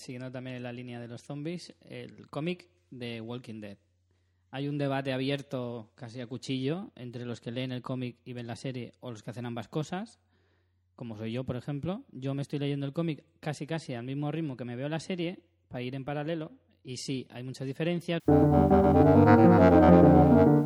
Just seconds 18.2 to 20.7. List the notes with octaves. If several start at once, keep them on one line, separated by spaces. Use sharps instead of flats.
F2 D3
D3
E2
G3
E2 G3
E2
D3
F2
F#2 D3
G2 A#3
G#2
A#3
A2
G#2 F3
F#2 F3
F2
D#4
E2
F2 F3
F2 D3
E2
D3
F2
F#2 A#3
D3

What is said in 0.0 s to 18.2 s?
siguiendo también la línea de los zombies, el cómic de Walking Dead. Hay un debate abierto, casi a cuchillo, entre los que leen el cómic y ven la serie o los que hacen ambas cosas, como soy yo, por ejemplo. Yo me estoy leyendo el cómic casi casi al mismo ritmo que me veo la serie, para ir en paralelo, y sí, hay muchas diferencias,